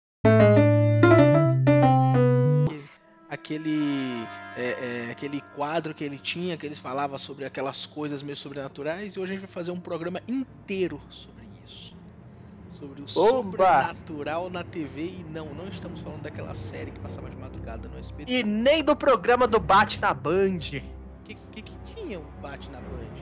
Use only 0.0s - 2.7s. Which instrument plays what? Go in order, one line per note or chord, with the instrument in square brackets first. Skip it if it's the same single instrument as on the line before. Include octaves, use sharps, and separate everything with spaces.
[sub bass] A2 [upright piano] A3
[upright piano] G#3
D4
F4
E4
[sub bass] C3 [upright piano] D4
[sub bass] D3 [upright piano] E4
[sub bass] C3
[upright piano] D4
C4
B3
[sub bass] D3